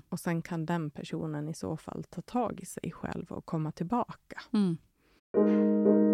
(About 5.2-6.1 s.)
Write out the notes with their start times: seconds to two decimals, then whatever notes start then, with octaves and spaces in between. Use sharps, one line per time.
5.34 G#3 D#4 A#4
5.85 G#3 D#4 A#4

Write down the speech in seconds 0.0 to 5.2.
Och sen kan den personen i så fall ta tag i sig själv och komma tillbaka. Mm.